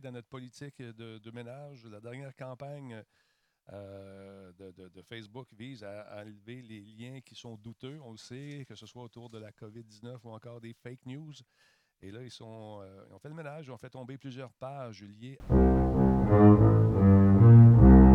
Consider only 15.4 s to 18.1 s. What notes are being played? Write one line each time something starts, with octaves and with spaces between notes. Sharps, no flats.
C2
C2
G#2
A1
G2
A#2
C2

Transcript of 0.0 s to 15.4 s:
dans notre politique de, de ménage. La dernière campagne euh, de, Facebook vise à, enlever les liens qui sont douteux. On le sait, que ce soit autour de la COVID-19 ou encore des fake news. Et là, ils, euh, ont fait le ménage, ils ont fait tomber plusieurs pages liées